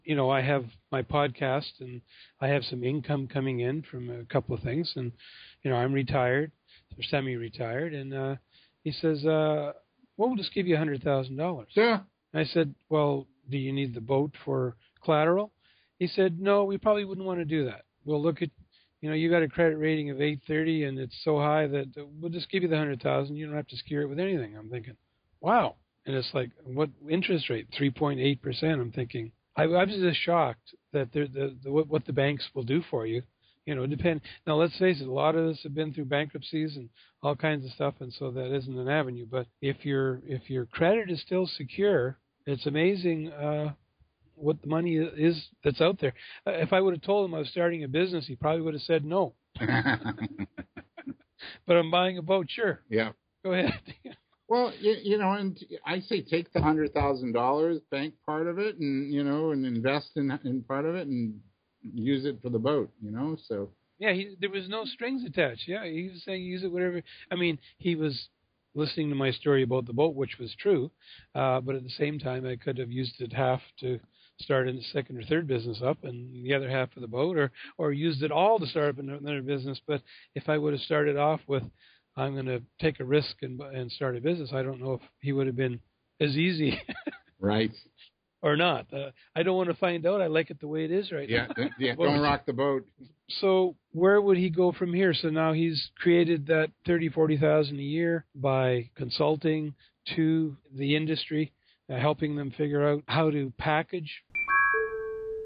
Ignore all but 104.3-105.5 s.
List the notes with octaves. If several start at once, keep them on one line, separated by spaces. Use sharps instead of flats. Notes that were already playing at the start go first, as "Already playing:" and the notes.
D7
C#6 E6 G6 G#6
A4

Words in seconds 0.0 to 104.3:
You know, I have my podcast, and I have some income coming in from a couple of things, and you know, I'm retired or semi-retired, and uh, he says, uh, "Well, we'll just give you a hundred thousand dollars." Yeah. I said, "Well, do you need the boat for collateral?" He said, "No, we probably wouldn't want to do that. We'll look at, you know, you got a credit rating of 830, and it's so high that uh, we'll just give you the hundred thousand. You don't have to secure it with anything." I'm thinking, "Wow." And it's like, what interest rate? 3.8 percent. I'm thinking, I, I was just shocked that the, the what, what the banks will do for you you know, depend. Now, let's face it, a lot of us have been through bankruptcies and all kinds of stuff, and so that isn't an avenue. But if your if your credit is still secure, it's amazing uh, what the money is that's out there. Uh, if I would have told him I was starting a business, he probably would have said no. but I'm buying a boat, sure. Yeah. Go ahead. Well, you, you know, and I say take the hundred thousand dollars, bank part of it, and you know, and invest in in part of it, and use it for the boat, you know. So yeah, he, there was no strings attached. Yeah, he was saying use it whatever. I mean, he was listening to my story about the boat, which was true, uh, but at the same time, I could have used it half to start a second or third business up, and the other half for the boat, or or used it all to start up another business. But if I would have started off with I'm going to take a risk and and start a business, I don't know if he would have been as easy. right or not. Uh, I don't want to find out. I like it the way it is right yeah, now. yeah, don't rock the boat. So where would he go from here? So now he's created that thirty, forty thousand a year by consulting to the industry, uh, helping them figure out how to package.